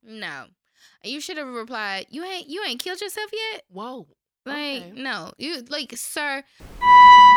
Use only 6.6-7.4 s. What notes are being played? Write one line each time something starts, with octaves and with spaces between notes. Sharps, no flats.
B5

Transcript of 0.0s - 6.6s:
no. no you should have replied you ain't you ain't killed yourself yet Whoa. Like, Okay. no. You like, sir,